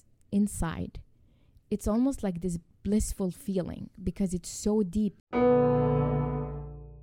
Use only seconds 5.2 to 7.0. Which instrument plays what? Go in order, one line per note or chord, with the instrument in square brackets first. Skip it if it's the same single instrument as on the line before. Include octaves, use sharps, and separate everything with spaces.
[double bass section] A#1 D3 [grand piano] B3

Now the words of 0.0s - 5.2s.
inside. It's almost like this blissful feeling because it's so deep.